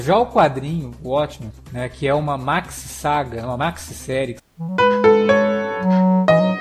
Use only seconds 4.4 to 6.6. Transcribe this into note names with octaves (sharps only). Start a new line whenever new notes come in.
E3
F#3
G#3 B4
A4
C#5
F#3
E3 D#5
F#3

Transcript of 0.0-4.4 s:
Já o quadrinho, o Ótimo, né, que é uma maxi saga, uma maxi série que